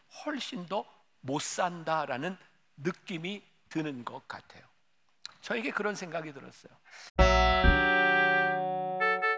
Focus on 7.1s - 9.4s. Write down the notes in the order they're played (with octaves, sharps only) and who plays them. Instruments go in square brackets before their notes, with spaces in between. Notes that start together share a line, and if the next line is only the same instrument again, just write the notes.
[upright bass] A#1 [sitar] F#3 [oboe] E5
[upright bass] D#3 D4 [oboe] G4
[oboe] A4
A4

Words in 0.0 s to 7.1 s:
훨씬 더 못 산다라는 느낌이 드는 것 같아요. 저에게 그런 생각이 들었어요.